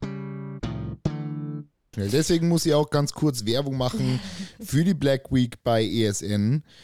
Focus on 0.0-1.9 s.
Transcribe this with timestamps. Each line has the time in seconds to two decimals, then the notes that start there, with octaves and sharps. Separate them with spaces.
0.02 C#3 G3
0.63 C2 A2 D#3 F3
1.05 D3 E3 A3